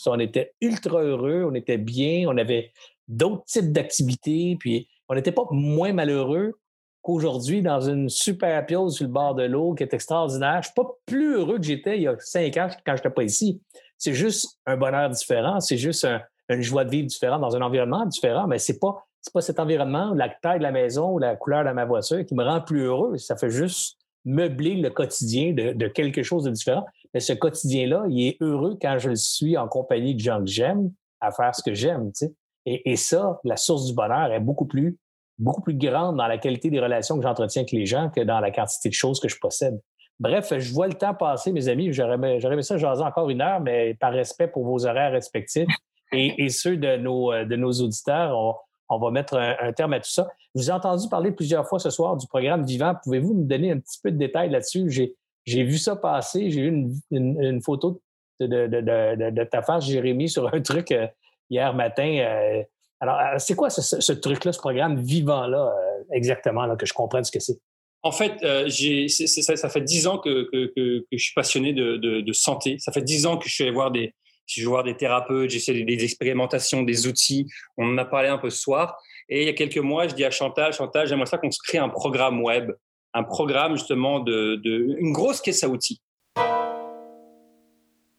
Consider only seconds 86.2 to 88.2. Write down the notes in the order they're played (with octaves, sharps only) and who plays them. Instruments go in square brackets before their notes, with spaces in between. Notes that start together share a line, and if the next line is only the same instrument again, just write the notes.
[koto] A#3 D#4 B4 D#5 E5 G5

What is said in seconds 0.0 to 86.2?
On était ultra heureux, on était bien, on avait d'autres types d'activités, puis on n'était pas moins malheureux qu'aujourd'hui dans une super piose sur le bord de l'eau qui est extraordinaire. Je suis pas plus heureux que j'étais il y a cinq ans quand j'étais pas ici. C'est juste un bonheur différent, c'est juste une joie de vivre différente dans un environnement différent, mais c'est pas c'est pas cet environnement, la taille de la maison ou la couleur de ma voiture qui me rend plus heureux. Ça fait juste meubler le quotidien de, quelque chose de différent. Mais ce quotidien-là, il est heureux quand je suis en compagnie de gens que j'aime à faire ce que j'aime. Tu sais. et, et, ça, la source du bonheur est beaucoup plus, beaucoup plus grande dans la qualité des relations que j'entretiens avec les gens que dans la quantité de choses que je possède. Bref, je vois le temps passer, mes amis. J'aurais aimé ça jaser encore une heure, mais par respect pour vos horaires respectifs et, ceux de nos, de nos auditeurs, on, on va mettre un, terme à tout ça. Vous ai entendu parler plusieurs fois ce soir du programme Vivant. Pouvez-vous me donner un petit peu de détails là-dessus? J'ai, vu ça passer. J'ai eu une, photo de, de, de, de, ta face, Jérémy, sur un truc euh, hier matin. Euh. alors, euh, c'est quoi ce, truc-là, ce programme Vivant-là, exactement, là, que je comprenne ce que c'est? En fait, j'ai, ça, fait dix ans que, que, je suis passionné de, santé. Ça fait dix ans que je suis allé voir des, je vais voir des thérapeutes, j'essaie des, expérimentations, des outils. On en a parlé un peu ce soir. Et il y a quelques mois, je dis à Chantal, Chantal, j'aimerais ça qu'on se crée un programme web, un programme justement de, de une grosse caisse à outils.